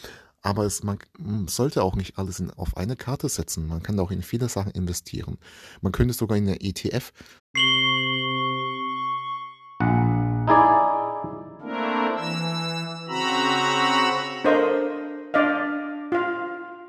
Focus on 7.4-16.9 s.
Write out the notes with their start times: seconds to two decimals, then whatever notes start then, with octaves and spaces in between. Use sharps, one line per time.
7.55 C3 C#6 C7 F#7 G7
9.80 A#1 F#5
10.48 D#4 E4 G#4 D5
11.62 A3 A#3 C4 D4 E4 A#4
12.17 E3 E6
13.09 C#3 C4 F#4 A#5 B5 E6
14.44 D4 A4 A#4 C5 D#5 F5
15.34 D4 D5 D#5 F5
16.12 F4 F5